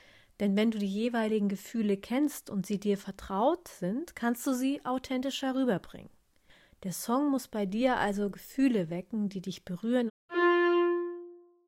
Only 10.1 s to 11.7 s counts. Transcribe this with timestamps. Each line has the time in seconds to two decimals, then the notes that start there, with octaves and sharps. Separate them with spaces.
10.31 F4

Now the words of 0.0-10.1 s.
Denn wenn du die jeweiligen Gefühle kennst und sie dir vertraut sind, kannst du sie authentischer rüberbringen. Der Song muss bei dir also Gefühle wecken, die dich berühren